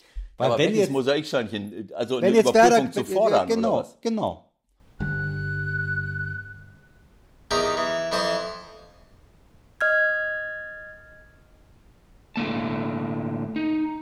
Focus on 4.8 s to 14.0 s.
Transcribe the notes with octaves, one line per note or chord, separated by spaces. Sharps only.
G1 D3 G3 F#6
E2 D#3 D#4 G4 A#5
E3
F2 E3 C5 A5 D#6
D#5 F6 G#6
A2 D3 A#3 A5
D#4